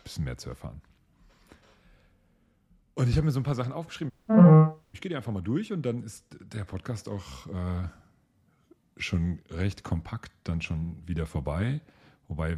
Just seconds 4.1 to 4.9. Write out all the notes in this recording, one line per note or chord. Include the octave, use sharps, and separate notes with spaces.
A3
F3
D#3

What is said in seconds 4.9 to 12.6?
Ich gehe die einfach mal durch und dann ist der Podcast auch äh, schon recht kompakt dann schon wieder vorbei. Wobei,